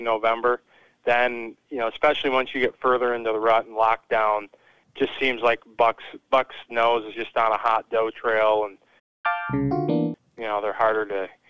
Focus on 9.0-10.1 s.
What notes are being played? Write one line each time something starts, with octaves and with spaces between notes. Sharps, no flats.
F5 A5 D6 F6 G6
C2 C#3
D3 F4 F#4
E3 A#3 B3 D4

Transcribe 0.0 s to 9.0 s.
November. Then you know, especially once you get further into the rut and lockdown, just seems like Buck's Buck's nose is just on a hot doe trail, and